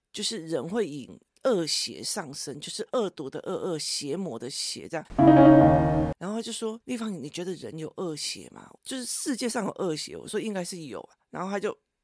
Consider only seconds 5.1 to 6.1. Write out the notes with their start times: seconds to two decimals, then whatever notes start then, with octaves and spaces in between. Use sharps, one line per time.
5.18 C#3 E4
5.28 D#4
5.37 C#4
5.45 D#4
5.61 D#2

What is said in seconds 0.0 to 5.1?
就是人会引。恶邪上身，就是恶毒的恶恶邪魔的邪，这样。